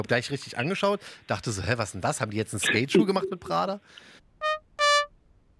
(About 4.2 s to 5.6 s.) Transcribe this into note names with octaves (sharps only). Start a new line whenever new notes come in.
D#5
D5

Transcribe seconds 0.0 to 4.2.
Hab gleich richtig angeschaut, dachte so, hä, was ist denn das? Haben die jetzt einen Skate-Schuh gemacht mit Prada?